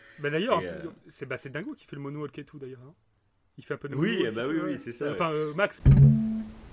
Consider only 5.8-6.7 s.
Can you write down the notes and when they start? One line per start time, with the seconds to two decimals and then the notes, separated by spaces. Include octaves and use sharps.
5.86 C3
5.91 F#3
5.97 C#3
6.02 A3